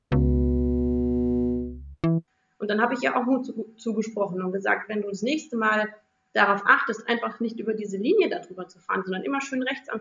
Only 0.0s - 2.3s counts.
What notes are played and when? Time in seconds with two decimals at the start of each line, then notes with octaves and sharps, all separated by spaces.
0.12 C#2 B2
2.04 E3